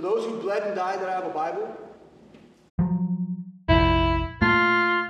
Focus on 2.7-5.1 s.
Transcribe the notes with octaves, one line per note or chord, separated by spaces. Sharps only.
F3 F#3
F1 A#1 F3 E4
A#2 A3 F4